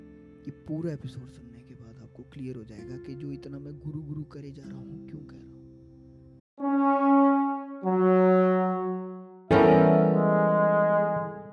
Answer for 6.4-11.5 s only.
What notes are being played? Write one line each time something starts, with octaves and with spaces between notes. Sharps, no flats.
C#4
F#3
E3 G3 B3 C#4 A4 A#4 E5
G#3